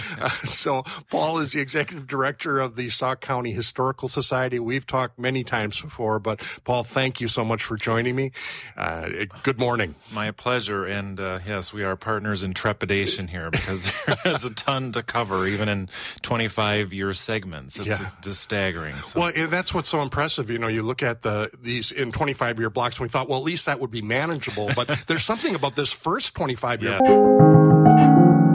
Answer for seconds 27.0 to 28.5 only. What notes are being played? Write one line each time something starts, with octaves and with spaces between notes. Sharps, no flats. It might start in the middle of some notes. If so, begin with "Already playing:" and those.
Already playing: C4 G5
G#3
C4
D#3
D#3
D#3
A3 F#5
C#4
F3
F3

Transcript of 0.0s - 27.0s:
Uh, so Paul is the executive director of the Sauk County Historical Society. We've talked many times before, but Paul, thank you so much for joining me. Uh, good morning. My pleasure. And uh, yes, we are partners in trepidation here because there is a ton to cover, even in 25 year segments. It's yeah. just staggering. So. Well, that's what's so impressive. You know, you look at the these in 25 year blocks, and we thought, well, at least that would be manageable. But there's something about this first 25 year yes.